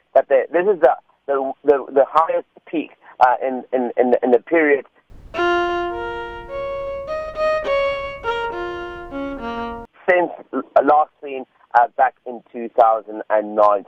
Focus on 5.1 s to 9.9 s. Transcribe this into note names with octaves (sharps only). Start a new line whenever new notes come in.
F4
A#4
C#5
D#5
D#5
C#5
A#4
F4
C#4
A#3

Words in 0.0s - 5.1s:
that they, this is the the, the, the highest peak in, in, in, the, in the period